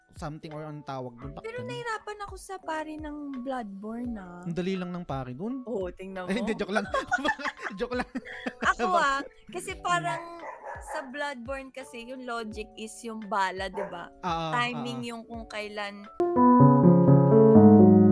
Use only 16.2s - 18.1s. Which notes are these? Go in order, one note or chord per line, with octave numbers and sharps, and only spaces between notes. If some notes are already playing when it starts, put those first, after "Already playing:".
Already playing: F4
B3
C#3
F3
C#3
A3
G#2
F#3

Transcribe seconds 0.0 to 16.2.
something or ang tawag doon. Pero nahirapan ako sa pari ng Bloodborne na. Ang dali lang ng pari doon. Oo, oh, tingnan mo. Ay, hindi, joke lang. joke lang. Ako ah, kasi parang sa Bloodborne kasi yung logic is yung bala, 'di ba? Ah, Timing ah, yung kung kailan